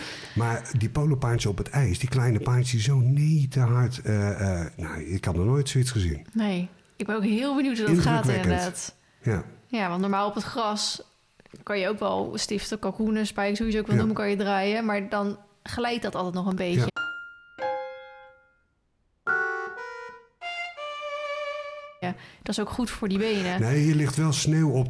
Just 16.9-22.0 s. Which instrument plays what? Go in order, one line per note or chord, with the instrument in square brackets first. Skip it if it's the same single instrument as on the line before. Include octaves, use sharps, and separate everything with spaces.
[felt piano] F6
C5 G#5
[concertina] F#4 G4 A4 [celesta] F6 F#6
[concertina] A#4 B4
[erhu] F5
D5